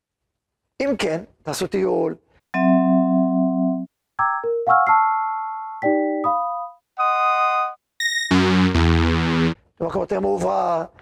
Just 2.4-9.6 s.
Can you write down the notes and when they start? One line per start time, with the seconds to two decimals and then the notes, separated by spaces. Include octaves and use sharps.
2.54 F#3 C4 E5
4.19 G5 A#5 D6 E6 G#6
4.44 A#4
4.67 F5 F#5 G#5 C#6 E6 F6
4.87 A5 C#6 E6 F6 C7
5.82 D#4 G4 D5 G5 B6
6.24 F5 B5 D#6
6.99 D#5 F#5 C6 D#6
8.00 A#6
8.31 F#2
8.74 E2